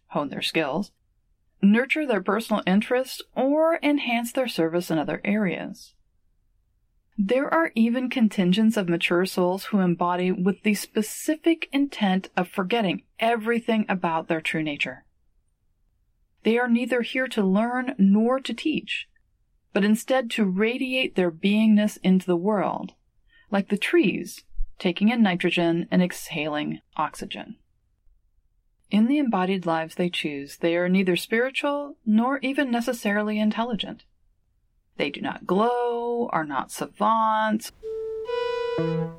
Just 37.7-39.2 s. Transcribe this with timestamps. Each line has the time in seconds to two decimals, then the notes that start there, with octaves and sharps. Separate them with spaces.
37.83 A4
38.27 A#4 B4
38.78 E3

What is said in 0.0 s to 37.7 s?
hone their skills, nurture their personal interests, or enhance their service in other areas. There are even contingents of mature souls who embody with the specific intent of forgetting everything about their true nature. They are neither here to learn nor to teach, but instead to radiate their beingness into the world, like the trees, taking in nitrogen and exhaling oxygen. In the embodied lives they choose, they are neither spiritual nor even necessarily intelligent. They do not glow, are not savants,